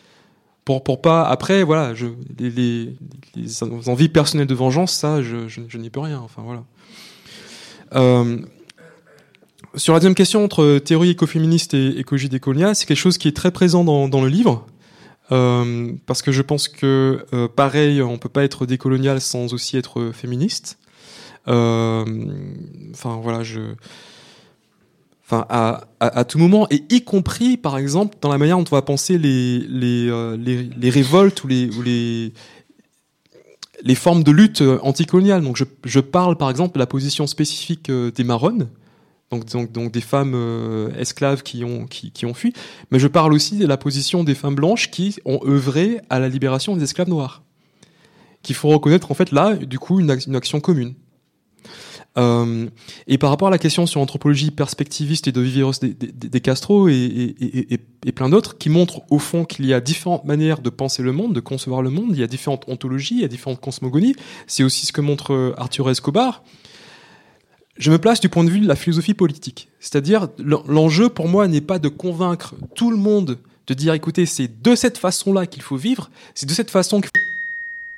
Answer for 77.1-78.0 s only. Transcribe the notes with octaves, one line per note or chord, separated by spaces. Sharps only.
A#6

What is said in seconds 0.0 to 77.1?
Pour, pour pas après voilà je, les, envies personnelles de vengeance ça je, n'y peux rien enfin voilà euh, sur la deuxième question entre théorie écoféministe et écologie décoloniale c'est quelque chose qui est très présent dans, le livre euh, parce que je pense que euh, pareil on peut pas être décolonial sans aussi être féministe enfin voilà, je enfin à, à, tout moment et y compris par exemple dans la manière dont on va penser les les, euh, les, révoltes ou les les les formes de lutte anticoloniale. Donc je, je parle par exemple de la position spécifique euh, des marronnes, donc, donc, donc des femmes esclaves qui ont qui, qui ont fui, mais je parle aussi de la position des femmes blanches qui ont œuvré à la libération des esclaves noirs. Qu'il faut reconnaître en fait là du coup une, une action commune. Euh, et par rapport à la question sur l'anthropologie perspectiviste et de Viveros des, Castro et, et plein d'autres, qui montrent au fond qu'il y a différentes manières de penser le monde, de concevoir le monde, il y a différentes ontologies, il y a différentes cosmogonies. C'est aussi ce que montre euh, Arthur Escobar. je me place du point de vue de la philosophie politique. C'est-à-dire, l'enjeu pour moi n'est pas de convaincre tout le monde de dire, écoutez, c'est de cette façon-là qu'il faut vivre, c'est de cette façon qu'il